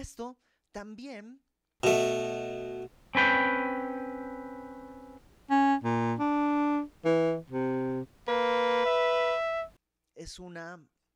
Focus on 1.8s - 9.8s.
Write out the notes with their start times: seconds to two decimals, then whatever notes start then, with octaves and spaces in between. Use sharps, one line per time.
1.83 B2 A3
3.15 C4 C#4 B4 G5
5.50 C#4
5.84 A#2
6.19 D4
7.05 E3
7.50 C3
8.28 A#3 B4
8.86 E5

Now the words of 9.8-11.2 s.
es una